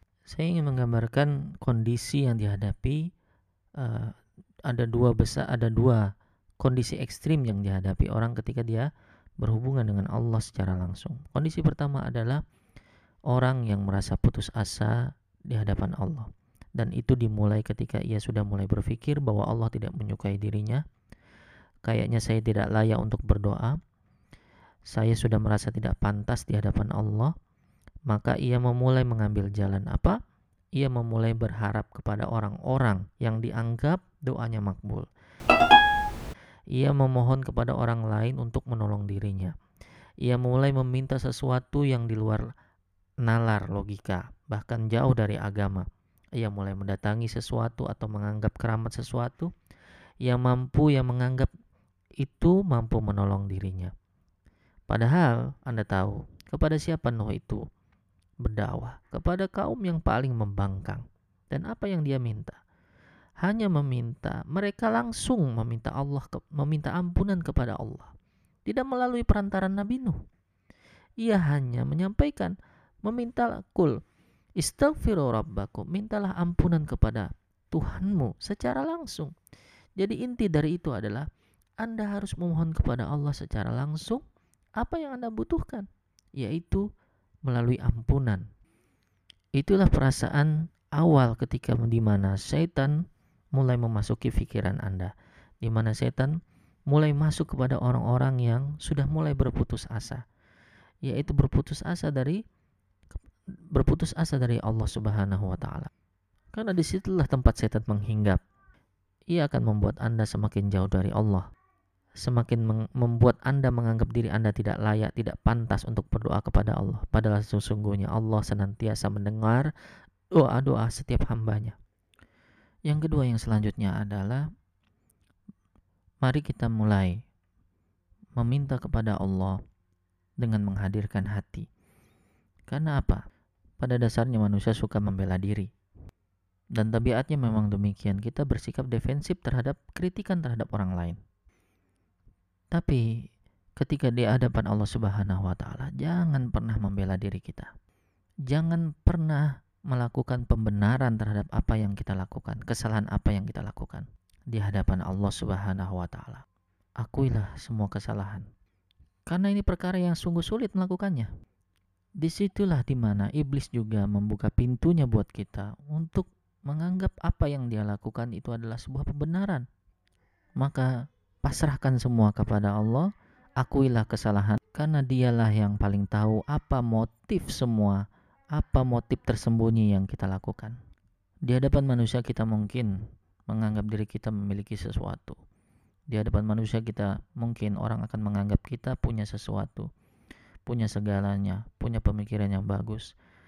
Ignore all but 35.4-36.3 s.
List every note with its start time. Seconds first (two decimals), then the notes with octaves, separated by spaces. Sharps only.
35.50 E5
35.60 F5
35.71 G#5